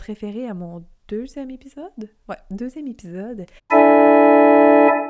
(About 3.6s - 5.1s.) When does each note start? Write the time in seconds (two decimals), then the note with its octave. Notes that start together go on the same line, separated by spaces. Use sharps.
3.71 D4 E4 A4 D5 E5 G#5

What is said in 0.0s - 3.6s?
te référer à mon deuxième épisode, ouais, deuxième épisode